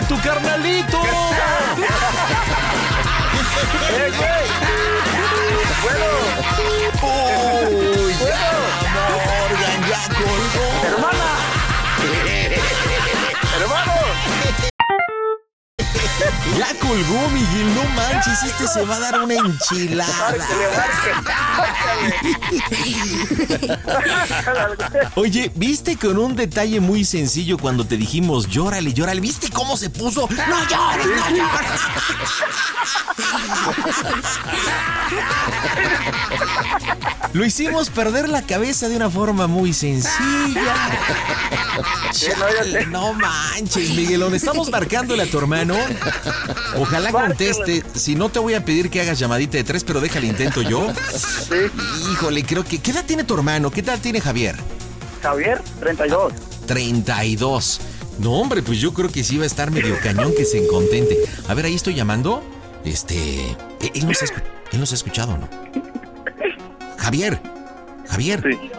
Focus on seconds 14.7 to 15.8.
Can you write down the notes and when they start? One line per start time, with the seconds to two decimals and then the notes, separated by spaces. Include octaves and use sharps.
14.80 A#5
14.90 G4
14.99 F5
15.09 A4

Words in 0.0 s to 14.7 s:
tu carnalito. Uy, ya, Morgan, ya colgó. ¡Hermana! ¡Hermano!